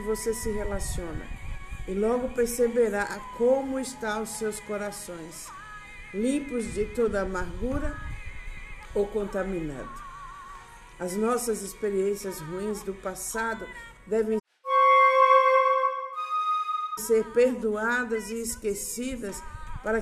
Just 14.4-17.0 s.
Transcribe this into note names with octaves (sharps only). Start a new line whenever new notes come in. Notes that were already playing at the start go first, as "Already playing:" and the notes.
C5 C#6
D#6